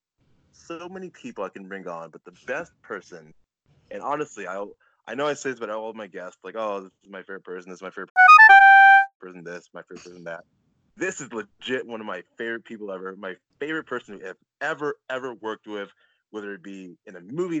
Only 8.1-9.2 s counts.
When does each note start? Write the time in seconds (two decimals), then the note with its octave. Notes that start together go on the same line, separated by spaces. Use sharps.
8.18 F#5
8.28 D#6
8.39 A5
8.49 G5
8.60 G5